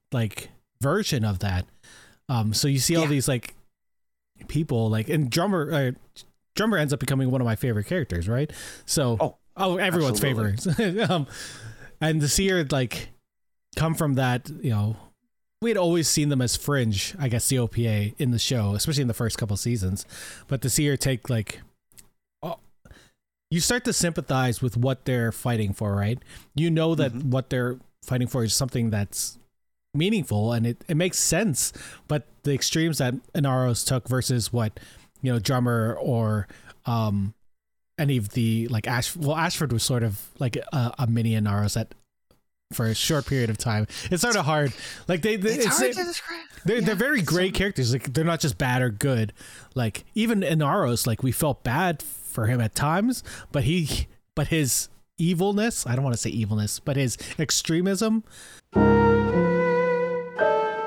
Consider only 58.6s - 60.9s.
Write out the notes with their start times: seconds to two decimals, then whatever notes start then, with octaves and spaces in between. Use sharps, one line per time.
58.76 C#2 G#2 A#4
59.34 F3 B4
60.39 A4 D5 D#5 G6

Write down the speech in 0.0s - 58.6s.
like version of that. Um, so you see all Yeah. these like people like, and Drummer uh, Drummer ends up becoming one of my favorite characters, right? So Oh, oh, everyone's favorite. um, and to see her like come from that, you know. We had always seen them as fringe, I guess, the OPA in the show, especially in the first couple seasons. But to see her take like you start to sympathize with what they're fighting for, right? You know that Mhm. what they're fighting for is something that's meaningful and it, it makes sense. But the extremes that Inaros took versus what, you know, Drummer or um any of the like Ash well, Ashford was sort of like a, a mini Inaros at for a short period of time. It's sort of hard. Like they, they It's, it's, hard to describe. they're Yeah, they're very great so- characters. Like they're not just bad or good. Like even Inaros, like we felt bad for him at times, but he but his evilness, I don't want to say evilness, but his extremism